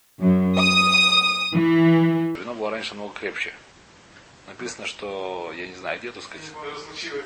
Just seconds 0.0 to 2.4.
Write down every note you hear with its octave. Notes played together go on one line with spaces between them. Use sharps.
F#2
D#6
E3